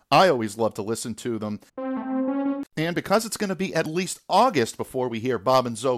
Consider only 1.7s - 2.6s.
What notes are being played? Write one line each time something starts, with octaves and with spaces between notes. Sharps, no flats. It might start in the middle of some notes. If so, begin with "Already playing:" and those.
C4
A3
C4
C#4
C#4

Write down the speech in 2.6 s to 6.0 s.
And because it's going to be at least August before we hear Bob and Zo